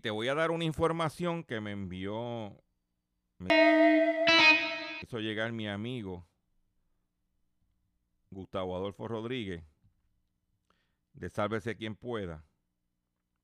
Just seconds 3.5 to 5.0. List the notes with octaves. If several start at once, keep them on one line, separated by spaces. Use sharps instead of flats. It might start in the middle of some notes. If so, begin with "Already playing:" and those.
Already playing: D#4 E5
E4
D#4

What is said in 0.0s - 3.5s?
te voy a dar una información que me envió, me